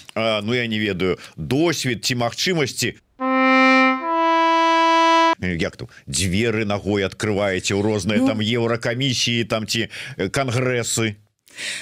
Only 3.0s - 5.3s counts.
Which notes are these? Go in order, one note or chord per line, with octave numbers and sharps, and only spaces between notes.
C4
E4